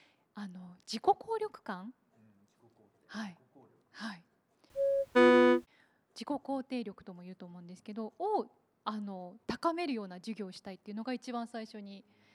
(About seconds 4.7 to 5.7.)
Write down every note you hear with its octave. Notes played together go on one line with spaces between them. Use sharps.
C#5
B3 F4
F4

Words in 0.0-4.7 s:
あの自己効力感？はい、はい、